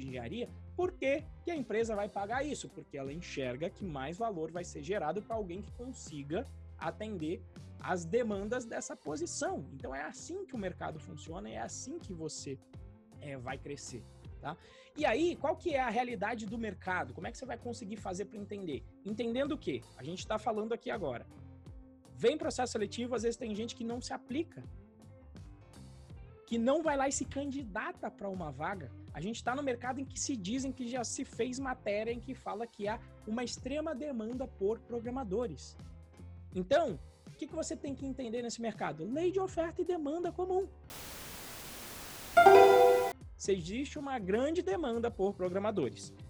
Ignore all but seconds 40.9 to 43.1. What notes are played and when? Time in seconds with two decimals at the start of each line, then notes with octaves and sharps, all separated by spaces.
42.37 F5
42.46 G4
42.55 B4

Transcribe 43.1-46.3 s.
Se existe uma grande demanda por programadores